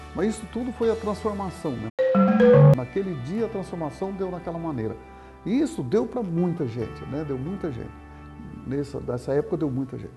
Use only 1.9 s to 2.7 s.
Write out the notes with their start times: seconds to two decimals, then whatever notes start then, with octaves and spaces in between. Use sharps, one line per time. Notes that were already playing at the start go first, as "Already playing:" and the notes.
1.99 C5
2.15 G3
2.28 A3
2.40 B4
2.53 D3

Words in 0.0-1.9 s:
Mas isso tudo foi a transformação, né?